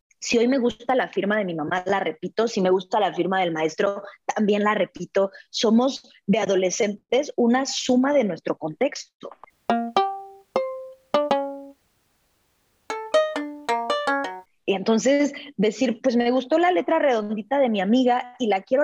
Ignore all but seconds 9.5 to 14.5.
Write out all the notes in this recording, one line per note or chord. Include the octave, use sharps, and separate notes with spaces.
A#3
G4
C5
D4
C#4
A4
D#5
D4
A#3
D5
C#4
F#3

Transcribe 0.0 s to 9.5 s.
Si hoy me gusta la firma de mi mamá, la repito. Si me gusta la firma del maestro, también la repito. Somos de adolescentes una suma de nuestro contexto.